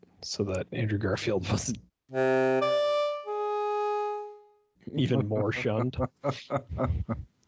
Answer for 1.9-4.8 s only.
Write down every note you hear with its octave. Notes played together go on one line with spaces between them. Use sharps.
C3
D5
G#4